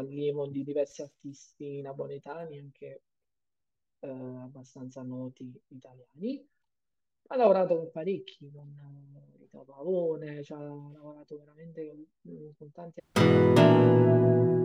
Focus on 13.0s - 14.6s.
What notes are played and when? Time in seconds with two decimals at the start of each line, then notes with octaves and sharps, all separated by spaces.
13.16 G#2 B2 E3
13.56 A#2 E3 D4 A#4